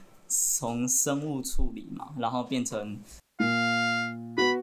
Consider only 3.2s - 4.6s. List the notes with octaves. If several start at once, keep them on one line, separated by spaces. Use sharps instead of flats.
A#2 F5
B3 F#4 B5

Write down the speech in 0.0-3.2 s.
从生物处理嘛，然后变成